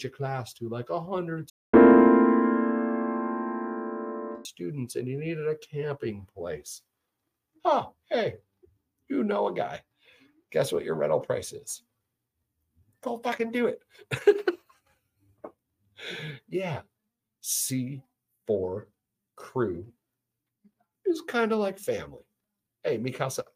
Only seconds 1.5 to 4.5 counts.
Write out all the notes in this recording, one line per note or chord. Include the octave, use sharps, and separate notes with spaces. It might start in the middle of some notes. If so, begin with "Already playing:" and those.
A3 A#3 C4 D4 E4 F4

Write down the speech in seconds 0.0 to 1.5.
a class to like 100